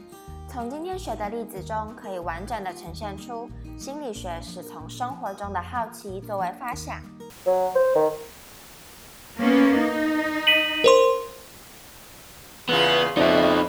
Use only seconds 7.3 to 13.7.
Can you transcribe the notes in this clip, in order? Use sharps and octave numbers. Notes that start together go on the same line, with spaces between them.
F#3
C5
D#3
A#3 B3 C#4
D#4
B6 D#7 F#7
A#4 C5 C6
E2 C#3 B3 F4
F2 B2 D#4 C#5 D5 E5